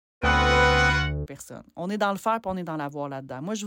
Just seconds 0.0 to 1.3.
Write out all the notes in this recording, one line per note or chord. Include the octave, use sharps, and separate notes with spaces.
D2 B3 C4 F4 F#4 B4 F#5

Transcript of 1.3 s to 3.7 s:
personne. On est dans le faire et on est dans l'avoir là-dedans. Moi, je